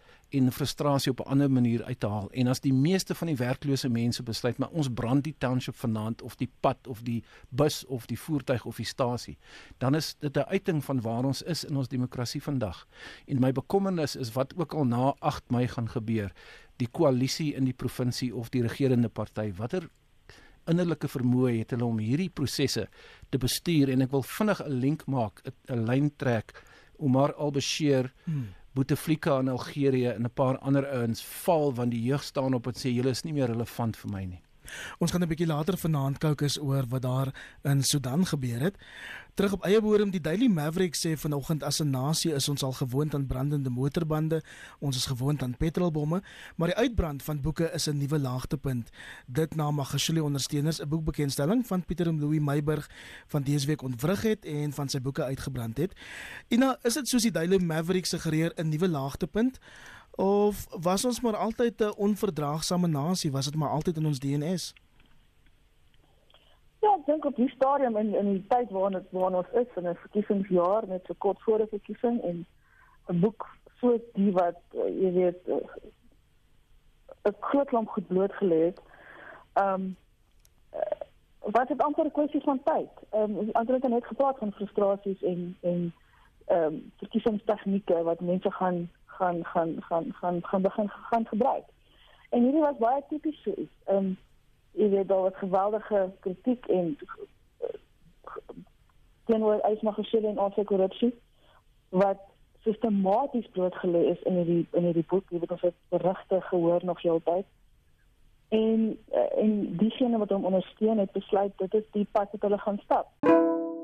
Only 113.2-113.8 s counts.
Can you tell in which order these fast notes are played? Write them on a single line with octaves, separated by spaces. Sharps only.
D4 B4 E4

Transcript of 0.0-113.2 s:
en frustrasie op 'n ander manier uit te haal. En as die meeste van die werklose mense besluit maar ons brand die township vanaand of die pad of die bus of die voertuig of die stasie, dan is dit 'n uiting van waar ons is in ons demokrasie vandag. En my bekommernis is wat ook al na 8 Mei gaan gebeur. Die koalisie in die provinsie of die regerende party, watter innerlike vermoë het hulle om hierdie prosesse te bestuur en ek wil vinnig 'n link maak, 'n lyn trek Omar al-Bashir hmm Bouteflika in Algerië en 'n paar ander ouens val want die jeug staan op en sê julle is nie meer relevant vir my nie. Ons gaan 'n bietjie later vanaand kookus oor wat daar in Sudan gebeur het. Terug op eie bodem, die Daily Maverick sê vanoggend as 'n nasie is ons al gewoond aan brandende motorbande, ons is gewoond aan petrolbomme, maar die uitbrand van boeke is 'n nuwe laagtepunt. Dit na Magashule ondersteuners 'n boekbekendstelling van Pieter Louis Meiburg van dese week ontwrig het en van sy boeke uitgebrand het. Ina, is dit soos die Daily Maverick suggereer 'n nuwe laagtepunt? Of was ons maar altyd 'n onverdraagsame nasie? Was dit maar altyd in ons DNS? Ja, ek dink op die stadium in in die tyd waarin dit waarin ons is in 'n verkiesingsjaar net so kort voor die verkiesing en 'n boek so die wat uh, jy weet uh, 'n groot klomp goed blootgelê het. Ehm um, wat het amper 'n kwessie van tyd. Ehm um, ander het net gepraat van frustrasies en en ehm um, verkiesingstegnieke wat mense gaan gaan gaan gaan gaan gaan begin gaan gebruik. En hierdie was baie tipies so iets. Ehm jy weet daar was geweldige kritiek en teenoor uitmaggesel en ook korrupsie wat sistematies blootgelê is in hierdie in hierdie boek. Jy weet ons het berigte gehoor nog heeltyd. En uh, en diegene wat hom ondersteun het besluit dit is die pad wat hulle gaan stap.